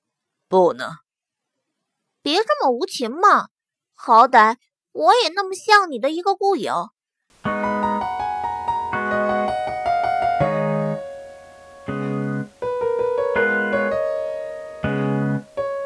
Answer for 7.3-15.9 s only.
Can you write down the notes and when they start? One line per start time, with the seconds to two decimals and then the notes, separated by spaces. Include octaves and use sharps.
7.45 G#3 B3 D#4 C#6
7.64 B5
7.83 A#5
8.01 F#5
8.20 G#5
8.44 A#5
8.68 A#5
8.93 G#3 B3 F#4
9.11 D#5
9.29 F#5
9.48 F#5
9.67 F#5
9.86 F5
10.04 F#5
10.22 F5
10.40 D#3 G#3 D#4 C#5
11.88 C#3 G#3 B3
12.62 B4
12.81 A#4
12.99 B4
13.18 C#5
13.36 G#3 B3 F4 A#4 B4
13.73 C#5
13.91 D#5
14.84 C#3 G#3 B3
15.57 C#5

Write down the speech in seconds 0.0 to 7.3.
不能。别这么无情嘛，好歹。我也那么像你的一个故友，